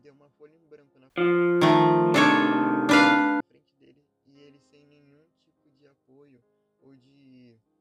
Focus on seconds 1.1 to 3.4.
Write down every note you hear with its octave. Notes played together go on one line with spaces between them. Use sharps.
F3
D#3 A3
C3 D#3 D4 A4 C#5
D4 B4 F5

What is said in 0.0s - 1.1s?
deu uma folha em branco na